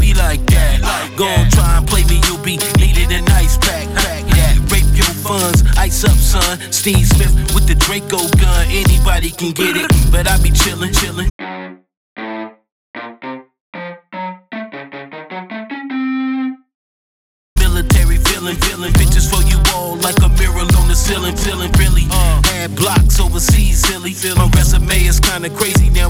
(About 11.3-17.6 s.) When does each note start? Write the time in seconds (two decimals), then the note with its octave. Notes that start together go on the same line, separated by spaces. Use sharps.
11.40 F#2
12.18 A2
12.96 A#2
13.23 C3
13.75 F3
14.14 F#3
14.53 A3
14.73 C#3
14.93 C#3
15.13 D#3
15.31 F#3
15.51 A3
15.71 C#4
15.91 C4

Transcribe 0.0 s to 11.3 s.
be like that. Go on, try and play me. You be needed a nice pack. Pack that. Rape your funds. Ice up, son. Steve Smith with the Draco gun. Anybody can get it, but I be chillin', chillin'.